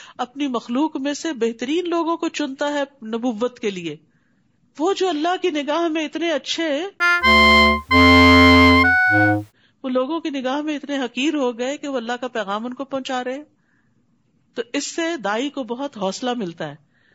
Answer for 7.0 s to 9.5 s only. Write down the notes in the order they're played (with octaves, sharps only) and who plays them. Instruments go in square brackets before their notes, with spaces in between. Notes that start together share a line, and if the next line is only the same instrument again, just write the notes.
[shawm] F4
[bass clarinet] D2 [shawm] C6
[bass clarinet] F2 [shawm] C6
[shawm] F#5
[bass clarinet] G#2